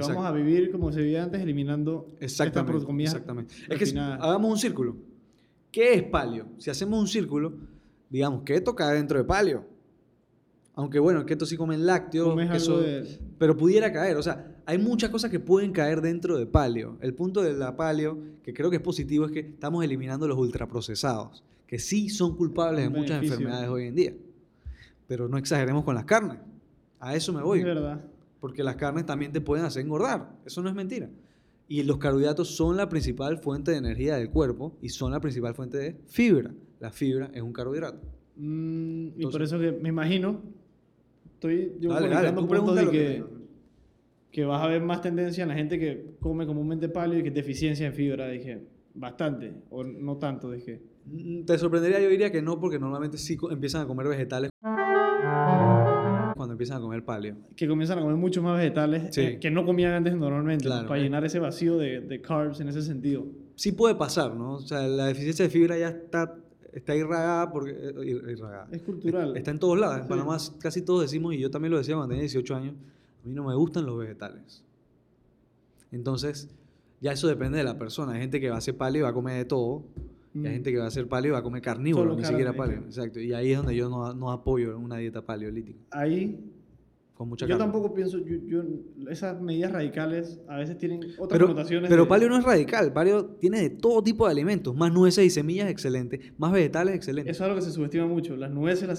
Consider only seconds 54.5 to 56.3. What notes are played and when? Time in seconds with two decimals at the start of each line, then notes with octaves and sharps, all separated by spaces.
54.64 A3
54.77 G4
54.94 G#4
55.19 D3
55.46 F#3
55.58 A#2
55.85 G#4
56.04 G3
56.17 A3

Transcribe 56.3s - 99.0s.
cuando empiezan a comer paleo. Que comienzan a comer mucho más vegetales Sí. eh, que no comían antes normalmente, Claro. para llenar ese vacío de, de carbs en ese sentido. Sí puede pasar, ¿no? O sea, la deficiencia de fibra ya está, está irragada porque... eh, ir- irragada. Es cultural. Está en todos lados. En Sí. Panamá casi todos decimos, y yo también lo decía cuando tenía 18 años, a mí no me gustan los vegetales. Entonces, ya eso depende de la persona. Hay gente que va a hacer paleo y va a comer de todo. Y Mm. hay gente que va a hacer paleo y va a comer carnívoro, Solo ni siquiera paleo. Exacto. Y ahí es donde yo no, no apoyo una dieta paleolítica. Ahí Con mucha yo carne. tampoco pienso, yo, yo- esas medidas radicales a veces tienen otras Pero, connotaciones. pero de- paleo no es radical. Paleo tiene de todo tipo de alimentos. Más nueces y semillas, excelente. Más vegetales, excelente. Eso es algo que se subestima mucho. Las nueces, las